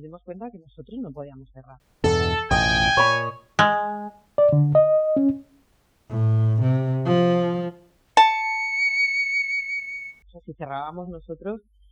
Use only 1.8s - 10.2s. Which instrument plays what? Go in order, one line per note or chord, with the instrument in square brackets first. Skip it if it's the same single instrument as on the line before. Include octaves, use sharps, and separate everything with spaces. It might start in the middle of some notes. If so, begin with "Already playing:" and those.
[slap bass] E2 G2 B2 [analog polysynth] A4
[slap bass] A1 F2 B2 [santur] D#5 [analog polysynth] G5 [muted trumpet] G#5
[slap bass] A#2 [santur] C#5 B5
[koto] G#3
[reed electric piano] D5
D3
D#5
C#4
[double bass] A2
C3
F3
[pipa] A5 [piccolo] C#7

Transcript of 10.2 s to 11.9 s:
O sea, si cerrábamos nosotros,